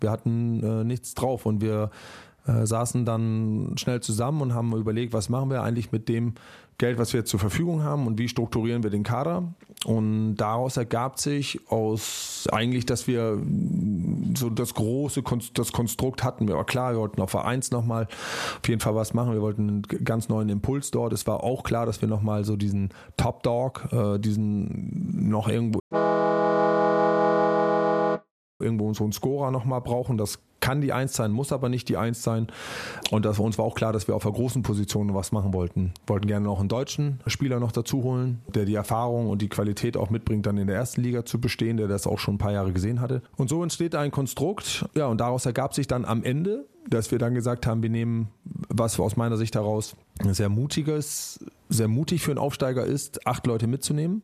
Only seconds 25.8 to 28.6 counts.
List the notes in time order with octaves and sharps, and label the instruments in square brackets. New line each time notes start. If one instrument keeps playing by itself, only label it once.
[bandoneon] E3 G#3